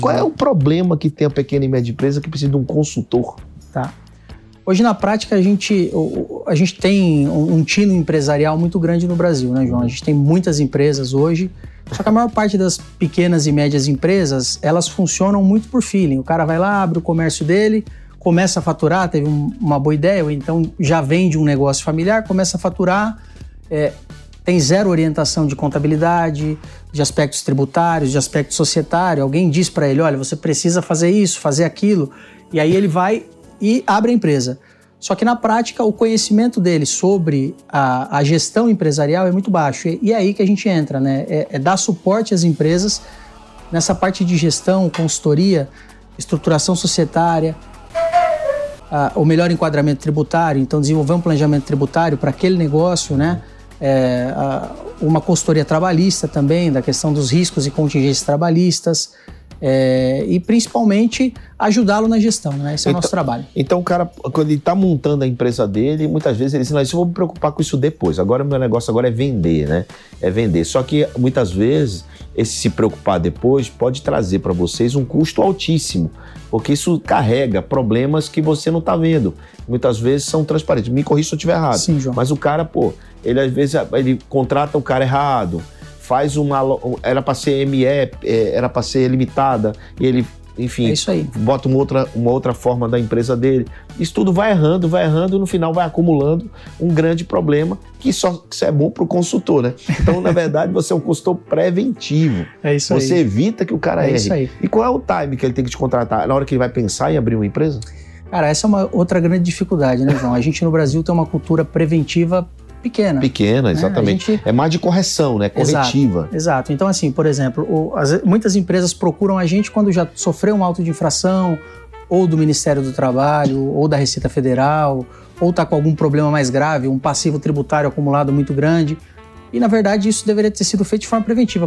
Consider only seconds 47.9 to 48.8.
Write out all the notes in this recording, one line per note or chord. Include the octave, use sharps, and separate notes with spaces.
E5
F5
E5
D#5
C#5
D5